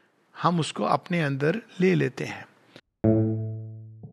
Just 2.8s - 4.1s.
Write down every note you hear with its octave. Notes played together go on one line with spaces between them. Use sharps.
A2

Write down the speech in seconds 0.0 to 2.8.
हम उसको अपने अंदर ले लेते हैं।